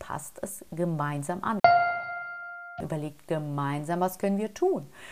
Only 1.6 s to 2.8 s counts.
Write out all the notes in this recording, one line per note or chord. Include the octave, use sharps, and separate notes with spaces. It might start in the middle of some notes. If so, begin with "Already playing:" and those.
F5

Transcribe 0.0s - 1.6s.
passt es gemeinsam an.